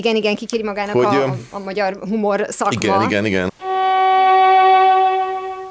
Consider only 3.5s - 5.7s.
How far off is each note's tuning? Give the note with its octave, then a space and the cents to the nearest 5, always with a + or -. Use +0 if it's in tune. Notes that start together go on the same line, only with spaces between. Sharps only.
F#4 +35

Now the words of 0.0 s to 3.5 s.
igen, igen, kikéri magának Hogy, a, a, magyar humor szakma. Igen, igen, igen.